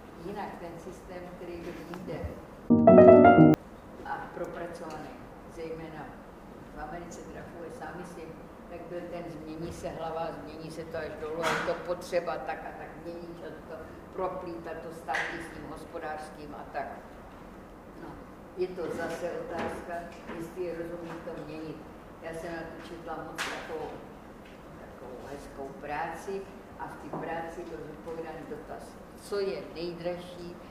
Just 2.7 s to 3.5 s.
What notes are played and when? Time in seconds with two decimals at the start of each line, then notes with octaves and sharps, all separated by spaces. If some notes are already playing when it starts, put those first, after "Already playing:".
Already playing: D#3 A#3
2.87 F#3 E5
2.98 D#5
3.08 E5
3.12 D4
3.24 F5
3.37 D#3